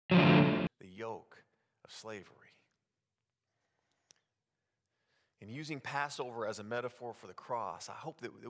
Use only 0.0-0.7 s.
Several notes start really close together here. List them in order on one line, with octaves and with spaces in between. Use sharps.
F#3 F3 D3 A3